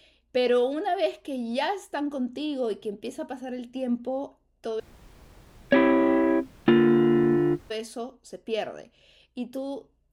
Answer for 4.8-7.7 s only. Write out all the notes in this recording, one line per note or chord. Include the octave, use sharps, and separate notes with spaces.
C4 E4 G4 C#5
D3 A#3 F4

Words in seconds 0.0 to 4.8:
Pero una vez que ya están contigo y que empieza a pasar el tiempo, todo